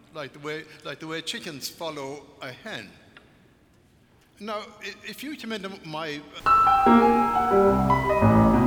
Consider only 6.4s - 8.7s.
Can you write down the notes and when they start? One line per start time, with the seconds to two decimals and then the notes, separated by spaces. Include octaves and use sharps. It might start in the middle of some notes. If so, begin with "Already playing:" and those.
6.46 E6
6.67 G5
6.86 A#3
7.00 G#5
7.35 F#5
7.51 G3
7.67 C2
7.90 B5
8.09 D#5
8.22 A1
8.53 B2